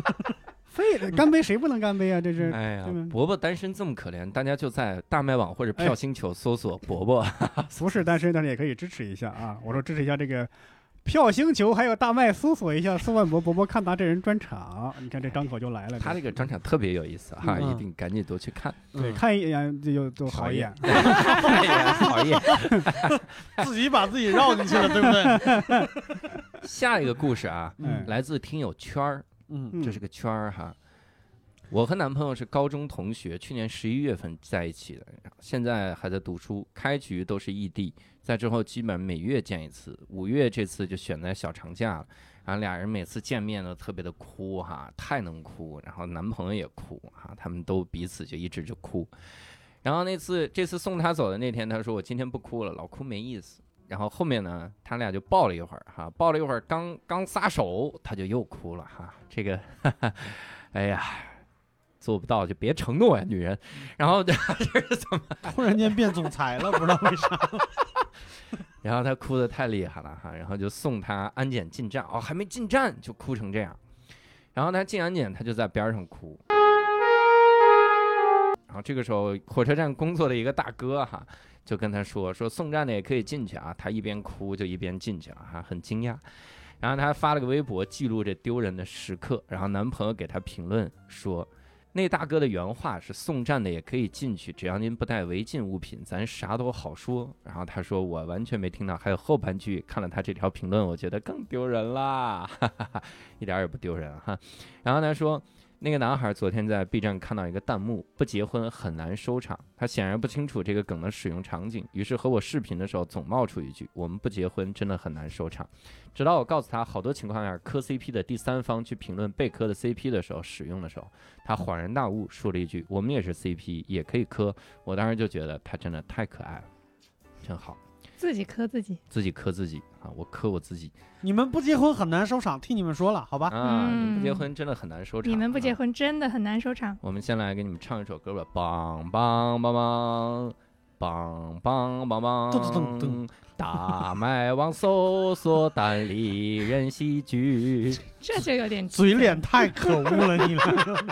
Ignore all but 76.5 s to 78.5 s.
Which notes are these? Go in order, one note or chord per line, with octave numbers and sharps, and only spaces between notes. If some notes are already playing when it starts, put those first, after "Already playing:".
Already playing: G#4
A#4
G#4
G#4
G4